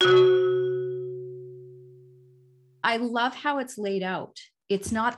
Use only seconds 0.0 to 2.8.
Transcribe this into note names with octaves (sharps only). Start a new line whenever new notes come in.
C3 F#4